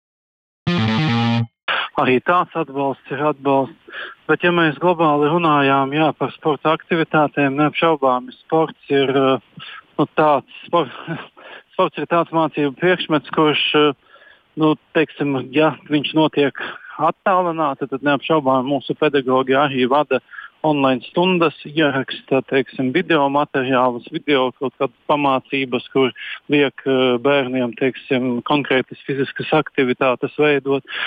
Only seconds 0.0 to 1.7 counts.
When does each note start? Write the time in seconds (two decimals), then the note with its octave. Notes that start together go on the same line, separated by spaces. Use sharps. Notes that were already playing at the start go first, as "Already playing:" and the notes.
0.67 F3
0.77 A2
0.88 A2
0.98 D#3
1.08 A#2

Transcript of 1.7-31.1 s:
arī tāds atbalsts ir atbalsts. Bet, ja mēs globāli runājām jā, par sporta aktivitātēm, neapšaubāmi sports ir uh, nu, tāds. Sport, sports ir tāds mācību priekšmets, kurš, uh, nu, teiksim, ja viņš notiek attālināti, tad neapšaubāmi mūsu pedagoģi arī vada uh, online stundas, ieraksta teiksim, video materiālus, video kaut kādas pamācības, kur liek uh, bērniem teiksim, konkrētas fiziskas aktivitātes veidot.